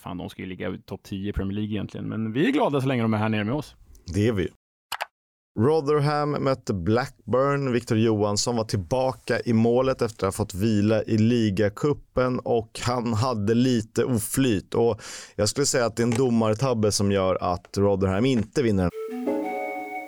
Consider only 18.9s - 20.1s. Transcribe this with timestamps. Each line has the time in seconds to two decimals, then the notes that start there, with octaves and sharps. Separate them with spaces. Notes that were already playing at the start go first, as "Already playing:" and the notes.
18.91 A4
19.10 B3
19.26 D4 D#4 G#4 C#5
19.42 F#5